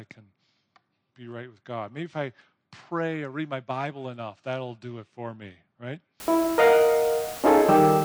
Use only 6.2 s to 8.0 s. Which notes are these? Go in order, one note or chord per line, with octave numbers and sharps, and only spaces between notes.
E4
A#4 D#5 F5 F#5
C#4 D#4 F4 G#4 A4
D#3 G3 G4 E6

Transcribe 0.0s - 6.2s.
can be right with God. Maybe if I pray or read my Bible enough, that'll do it for me, right?